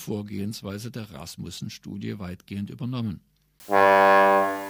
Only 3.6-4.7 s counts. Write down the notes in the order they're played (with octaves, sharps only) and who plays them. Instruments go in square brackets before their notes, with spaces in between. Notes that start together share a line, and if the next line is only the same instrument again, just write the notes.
[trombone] G2